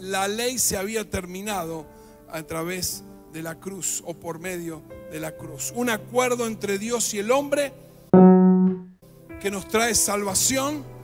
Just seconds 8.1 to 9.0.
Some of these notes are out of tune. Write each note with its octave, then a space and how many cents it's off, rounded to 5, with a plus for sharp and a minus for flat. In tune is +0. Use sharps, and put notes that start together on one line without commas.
F#3 +0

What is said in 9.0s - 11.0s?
que nos trae salvación,